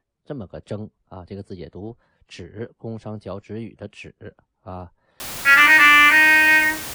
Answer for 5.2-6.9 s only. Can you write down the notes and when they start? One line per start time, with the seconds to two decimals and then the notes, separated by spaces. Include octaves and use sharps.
5.45 C#4
5.57 D4
5.67 D#4
5.79 D4
6.10 D#4